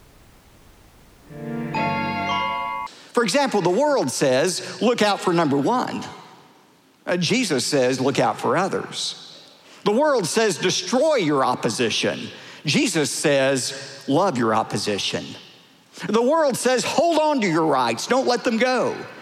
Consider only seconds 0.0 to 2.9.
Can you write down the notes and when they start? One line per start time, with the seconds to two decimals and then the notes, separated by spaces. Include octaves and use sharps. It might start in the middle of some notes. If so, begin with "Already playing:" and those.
1.26 D3 E3 A#3
1.74 G2 C#5 F5 A5 D#7
2.27 B5 C#6 C7